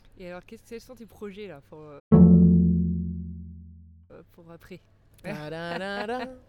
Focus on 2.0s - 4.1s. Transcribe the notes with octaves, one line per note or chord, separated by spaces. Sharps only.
E2 F3 F#3 A3